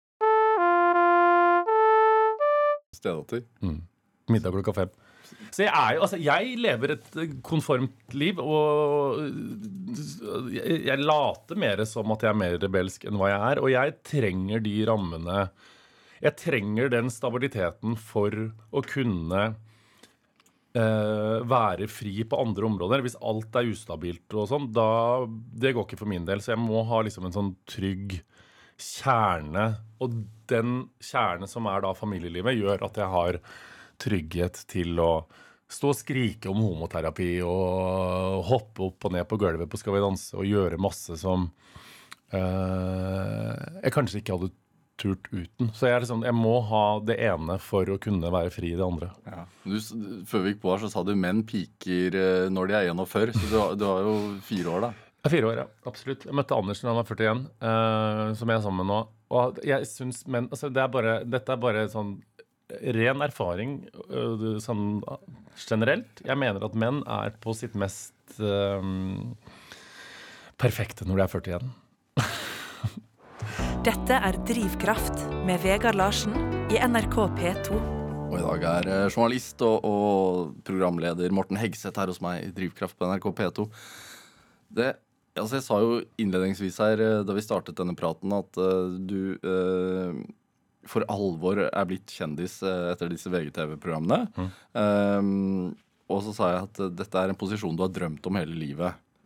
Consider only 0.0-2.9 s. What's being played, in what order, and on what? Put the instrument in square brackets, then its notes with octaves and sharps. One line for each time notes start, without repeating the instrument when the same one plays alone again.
[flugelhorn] A4
F4
F4
A4
D5